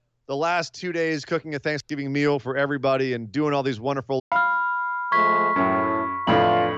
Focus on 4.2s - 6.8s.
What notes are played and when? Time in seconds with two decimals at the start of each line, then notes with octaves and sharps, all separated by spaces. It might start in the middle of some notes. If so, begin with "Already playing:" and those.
4.32 F5 B5 F6
5.12 F3 G#3 A3 C#6 G#6 B6
5.56 F#2 A2
6.27 F2 A2 D3 E3 D4 F4 F#7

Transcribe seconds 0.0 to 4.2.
the last two days cooking a Thanksgiving meal for everybody and doing all these wonderful